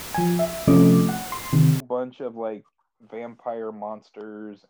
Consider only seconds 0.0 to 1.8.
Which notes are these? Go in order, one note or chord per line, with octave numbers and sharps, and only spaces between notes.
F3 G#5
E5
C3 F3 A3 C#4 D#5 D6
F#5
C6
C3 D#3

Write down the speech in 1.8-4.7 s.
bunch of like vampire monsters